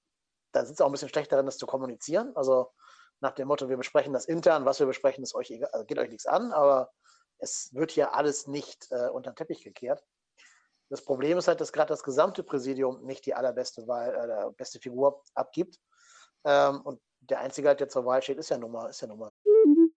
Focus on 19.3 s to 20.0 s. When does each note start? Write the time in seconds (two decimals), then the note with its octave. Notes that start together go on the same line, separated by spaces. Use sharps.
19.46 G#4
19.54 A4
19.65 D4
19.76 E4